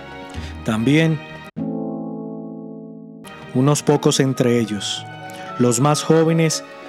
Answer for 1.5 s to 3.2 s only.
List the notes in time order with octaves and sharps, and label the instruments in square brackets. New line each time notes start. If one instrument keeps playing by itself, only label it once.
[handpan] E3 A3 C4 C#4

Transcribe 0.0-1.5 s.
También